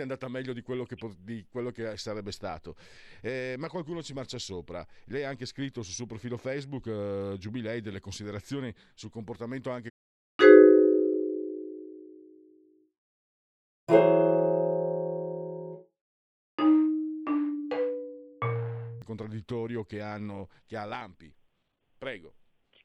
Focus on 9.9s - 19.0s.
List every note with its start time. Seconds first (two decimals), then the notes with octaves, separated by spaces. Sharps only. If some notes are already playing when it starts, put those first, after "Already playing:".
10.39 D#4 F#4 G#4 B4 C5
13.88 E3 F#3 G#4 C5
16.59 D#4
17.27 D4
17.71 B4
18.42 A#2